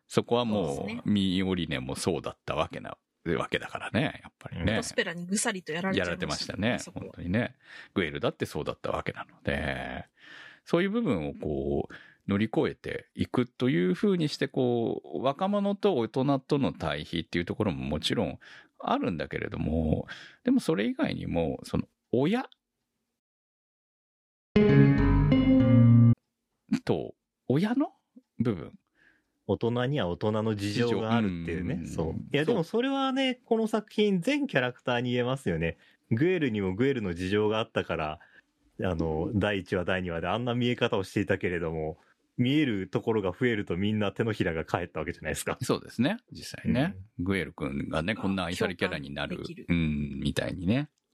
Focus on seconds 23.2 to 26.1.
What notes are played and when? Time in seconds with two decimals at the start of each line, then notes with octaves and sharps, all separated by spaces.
24.56 G#3
24.69 C#3
24.98 G1
25.32 C4
25.60 A#2